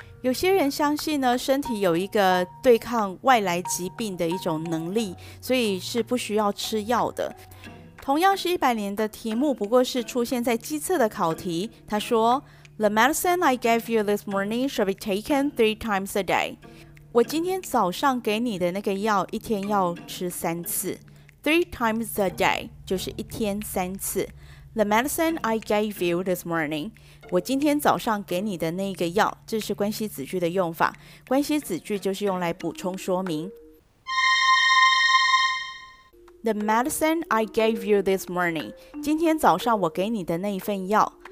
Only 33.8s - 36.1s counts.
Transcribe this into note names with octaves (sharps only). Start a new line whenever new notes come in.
C6 A#6